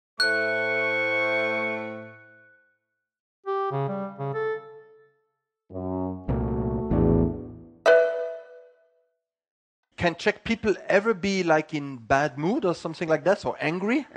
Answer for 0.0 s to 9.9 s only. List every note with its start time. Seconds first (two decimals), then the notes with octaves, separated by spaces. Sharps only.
0.20 A2 A3 C5 C#6 F#6
3.46 G4
3.72 C#3
3.89 G3
4.19 C#3
4.34 A4
5.71 F#2
6.29 C2 A#2 A3 F#4
6.91 A#1 E2 A2 D4
7.86 B4 D5 E5